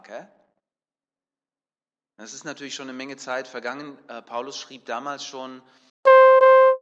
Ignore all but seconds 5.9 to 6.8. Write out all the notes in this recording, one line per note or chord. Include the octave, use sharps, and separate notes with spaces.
C5
C5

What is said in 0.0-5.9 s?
Gell? Es ist natürlich schon eine Menge Zeit vergangen. Äh, Paulus schrieb damals schon,